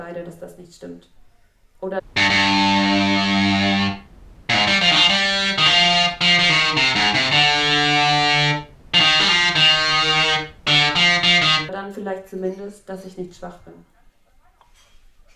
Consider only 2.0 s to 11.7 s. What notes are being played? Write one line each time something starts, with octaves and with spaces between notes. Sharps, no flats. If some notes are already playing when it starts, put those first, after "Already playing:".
G2
G2
A#2
G#2
G3
F3
D#3
F3
G3
D#3
F3
F3
F3
D#3
C3
G#2
C3
D3
F3
D#3
G3
F3
D#3
D3
F3
F3
D#3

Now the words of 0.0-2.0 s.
beide, dass das nicht stimmt. Oder